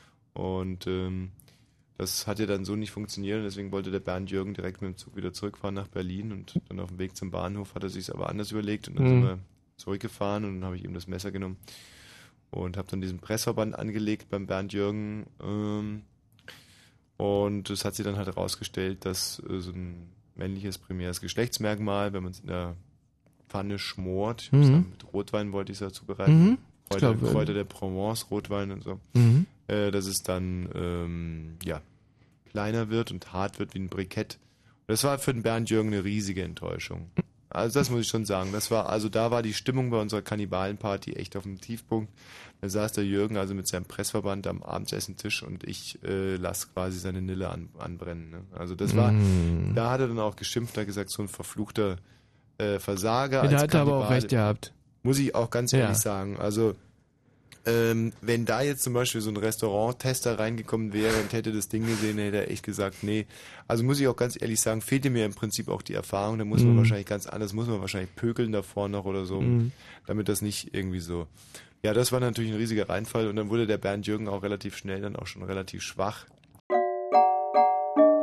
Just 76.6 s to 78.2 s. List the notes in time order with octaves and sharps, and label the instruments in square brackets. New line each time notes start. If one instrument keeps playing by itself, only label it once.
[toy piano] F#4 D5 F5
G#4 D5 F#5 A#5
G#4 D5 F#5 A#5
D4 G#4 D#5